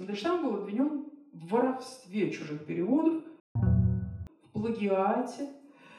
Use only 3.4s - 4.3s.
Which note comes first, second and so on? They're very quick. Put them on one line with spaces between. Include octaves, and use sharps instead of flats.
A#2 G2 F#3 E2